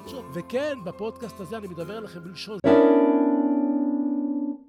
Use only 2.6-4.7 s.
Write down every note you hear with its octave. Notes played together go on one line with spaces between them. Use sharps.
B3 C#4 D4 E4 A#4 C#5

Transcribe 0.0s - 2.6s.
לחשוב. וכן, בפודקאסט הזה אני מדבר אליכם בלשון